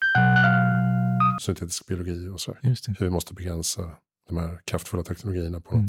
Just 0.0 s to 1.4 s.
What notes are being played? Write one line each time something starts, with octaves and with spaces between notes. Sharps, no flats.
G6
B2 F#3 F#5 F#6
F#6
F5 F6
B2 F#3
D#6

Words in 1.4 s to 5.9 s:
syntetisk biologi och så. Hur vi måste begränsa de här kraftfulla teknologierna på något mm.